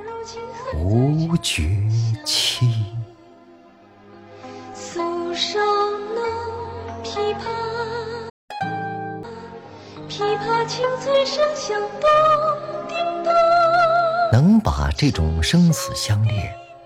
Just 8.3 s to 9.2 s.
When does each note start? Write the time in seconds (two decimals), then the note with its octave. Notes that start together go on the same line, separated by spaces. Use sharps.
8.50 G#5
8.61 A2 E3 G3 C4 D#4 G5